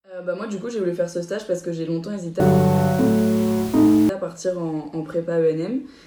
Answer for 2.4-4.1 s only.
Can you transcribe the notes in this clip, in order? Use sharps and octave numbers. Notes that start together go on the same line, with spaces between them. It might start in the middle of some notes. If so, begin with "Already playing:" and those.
Already playing: G2 D3 F#3 F#4
A2
A2 D#4